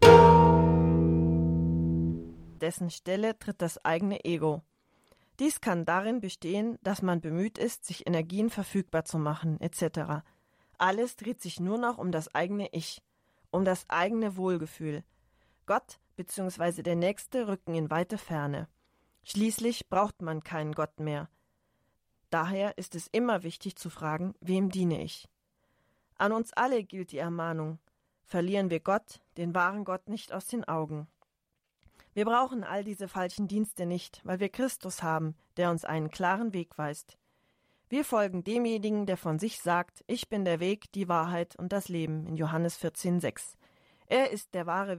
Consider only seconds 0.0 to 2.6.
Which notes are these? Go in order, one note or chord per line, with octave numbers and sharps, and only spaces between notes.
E2 A#4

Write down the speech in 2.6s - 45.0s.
dessen Stelle tritt das eigene Ego. Dies kann darin bestehen, dass man bemüht ist, sich Energien verfügbar zu machen, etc. Alles dreht sich nur noch um das eigene Ich um das eigene Wohlgefühl. Gott bzw. der Nächste rücken in weite Ferne. Schließlich braucht man keinen Gott mehr. Daher ist es immer wichtig zu fragen, wem diene ich? An uns alle gilt die Ermahnung, verlieren wir Gott, den wahren Gott, nicht aus den Augen. Wir brauchen all diese falschen Dienste nicht, weil wir Christus haben, der uns einen klaren Weg weist. Wir folgen demjenigen, der von sich sagt, ich bin der Weg, die Wahrheit und das Leben in Johannes 14,6. Er ist der wahre